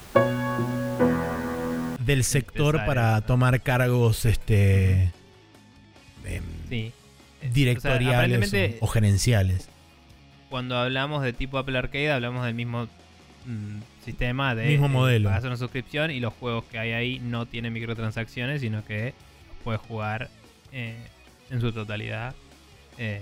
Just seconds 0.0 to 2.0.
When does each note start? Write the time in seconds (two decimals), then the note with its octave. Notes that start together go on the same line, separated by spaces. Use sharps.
0.15 B2 C#5
0.58 B2
0.99 E2 B4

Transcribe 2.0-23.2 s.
del sector para tomar cargos este em, Sí. Eh, directoriales o sea, gerenciales. cuando hablamos de tipo Apple Arcade, hablamos del mismo mm, sistema de Mismo eh, modelo. pagas una suscripción y los juegos que hay ahí no tienen microtransacciones, sino que puedes jugar eh, en su totalidad,